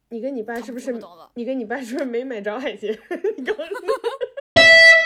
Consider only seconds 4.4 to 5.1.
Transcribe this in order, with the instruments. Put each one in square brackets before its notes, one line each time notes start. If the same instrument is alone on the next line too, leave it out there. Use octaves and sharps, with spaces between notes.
[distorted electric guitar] E5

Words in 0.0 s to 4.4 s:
你跟你爸是不是？你跟你爸是不是没买着海鲜？你刚刚